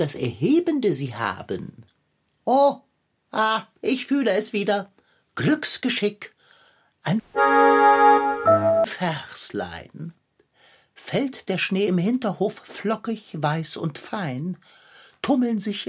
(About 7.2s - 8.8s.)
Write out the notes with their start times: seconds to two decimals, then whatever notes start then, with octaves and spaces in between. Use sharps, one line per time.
7.36 C#4 G#4 A#4
8.46 G#2 E5 E6